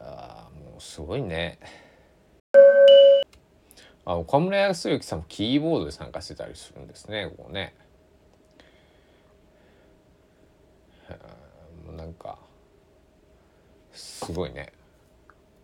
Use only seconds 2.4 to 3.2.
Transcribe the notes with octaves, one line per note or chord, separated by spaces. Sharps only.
C#5
F#7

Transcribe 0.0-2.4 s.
あもうすごいね。